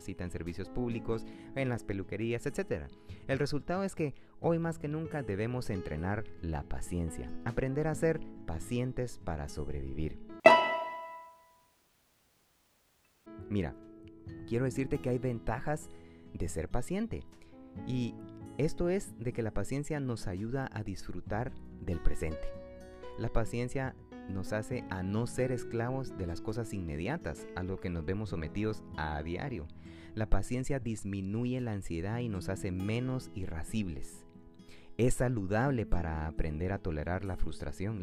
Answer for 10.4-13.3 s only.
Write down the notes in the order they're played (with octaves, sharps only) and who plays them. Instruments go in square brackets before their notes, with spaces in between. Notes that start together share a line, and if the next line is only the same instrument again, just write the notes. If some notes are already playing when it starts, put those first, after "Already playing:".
[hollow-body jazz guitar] E5 A#5 B5